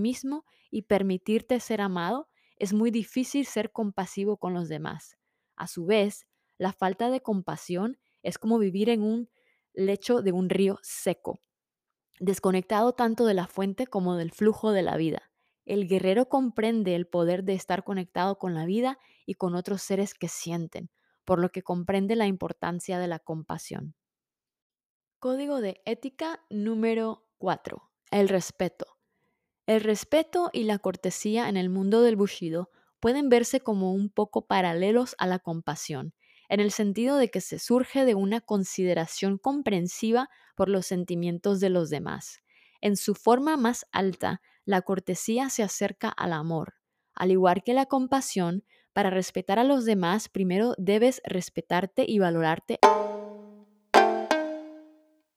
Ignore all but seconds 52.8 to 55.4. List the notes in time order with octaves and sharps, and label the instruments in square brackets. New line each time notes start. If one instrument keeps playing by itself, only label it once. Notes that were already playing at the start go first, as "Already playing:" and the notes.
[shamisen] G#3 A4
A3 F4 G4
D#4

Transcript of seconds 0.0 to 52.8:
mismo y permitirte ser amado, es muy difícil ser compasivo con los demás. A su vez, la falta de compasión es como vivir en un lecho de un río seco, desconectado tanto de la fuente como del flujo de la vida. El guerrero comprende el poder de estar conectado con la vida y con otros seres que sienten, por lo que comprende la importancia de la compasión. Código de ética número 4. El respeto. El respeto y la cortesía en el mundo del bushido pueden verse como un poco paralelos a la compasión, en el sentido de que se surge de una consideración comprensiva por los sentimientos de los demás. En su forma más alta, la cortesía se acerca al amor. Al igual que la compasión, para respetar a los demás, primero debes respetarte y valorarte